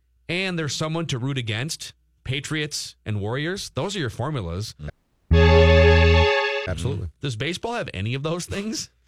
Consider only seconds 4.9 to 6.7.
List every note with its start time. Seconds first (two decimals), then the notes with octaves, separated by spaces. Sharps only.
5.31 E2 G#4 C#5 A5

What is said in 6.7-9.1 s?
Absolutely. Does baseball have any of those things?